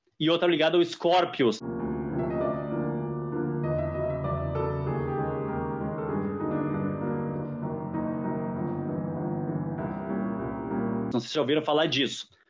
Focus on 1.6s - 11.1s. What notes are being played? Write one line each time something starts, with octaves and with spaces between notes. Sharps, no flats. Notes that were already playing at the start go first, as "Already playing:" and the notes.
Already playing: D2 C3 F3 A#3 C#4
D2
C3 F3 A#3 C#4
E5
D#5
D2 D5
D3 F3 A#3
D2
D3 F3 A#3
E2 D#5
E5
C#3 F#3 D#5
E5
E2 D5
C#3 F#3 A4
D#2 G#4
G4
D#3 G#3 C#4
D#2 A#4
D#3 G#3 C#4
A4
G2 G#4
D3 F#3 A#3 D#4
D4
G2 D4
D3 F#3 A#3
F#1
F#2 D#3
F#1 D#4
F#2 D#3
G1
G2 E3
G1
G2 E3
C2 E4
A#2 G3 A#3 C#4
C2
A#2 G3 A#3 C#4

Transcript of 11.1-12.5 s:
Não sei se já ouviram falar disso.